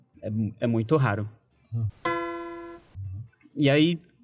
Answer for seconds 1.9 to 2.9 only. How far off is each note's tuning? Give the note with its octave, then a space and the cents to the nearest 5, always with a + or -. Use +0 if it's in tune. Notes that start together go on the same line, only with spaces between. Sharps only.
F4 -45 B4 +30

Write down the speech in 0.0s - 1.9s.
é, é muito raro.